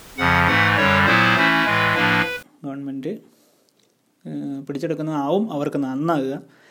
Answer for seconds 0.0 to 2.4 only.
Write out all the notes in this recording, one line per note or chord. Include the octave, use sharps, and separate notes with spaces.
F2 C#3 F3 F#5
G#2 E3 A3 F#5
F#2 D3 G3 C#5
A#2 F#3 B3 E4 C5
E3 A3 C#4 E4
A2 E3 G#3 B4
A2 F3 A#3 D4 B4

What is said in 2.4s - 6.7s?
ഗവൺമെന്റ് പിടിച്ചെടുക്കുന്നതാവും അവർക്ക് നന്നാകുക